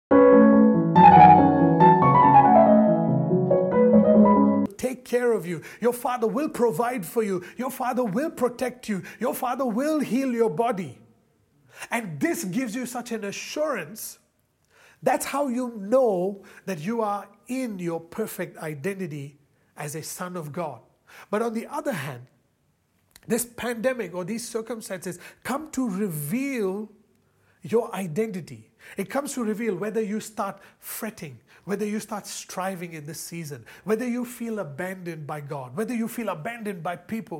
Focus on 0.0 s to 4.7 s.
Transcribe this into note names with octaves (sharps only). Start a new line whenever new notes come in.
C#4 B4
A3
A3
E3
F#2 A5
G#5
F#5
D#3 G#5
C#4
E3
F#3 A5
C#3 C#6
B5
C#4 A5
G#5
A3 F#5
E5
A3 D#5
E3
C#3
F#3
F#3 C#5
A3 B4
G#2 C#5
D#5
G#3 C#5
B5
C#4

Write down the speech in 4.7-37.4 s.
take care of you. Your Father will provide for you. Your Father will protect you. Your Father will heal your body. And this gives you such an assurance that's how you know that you are in your perfect identity as a son of God. But on the other hand, this pandemic or these circumstances come to reveal your identity. It comes to reveal whether you start fretting, whether you start striving in this season, whether you feel abandoned by God, whether you feel abandoned by people.